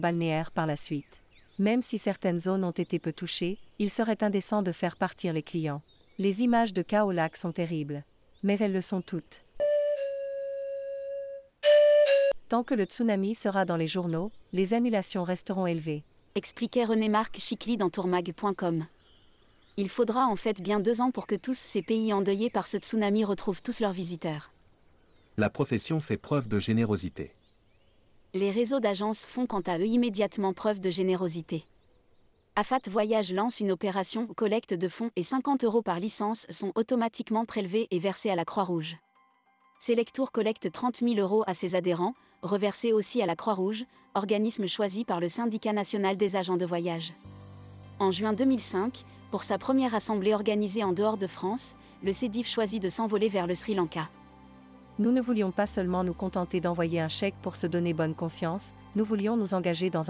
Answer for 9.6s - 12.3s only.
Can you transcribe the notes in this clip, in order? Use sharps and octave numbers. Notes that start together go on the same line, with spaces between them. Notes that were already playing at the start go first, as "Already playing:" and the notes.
Already playing: D5
C#5
D5
C#5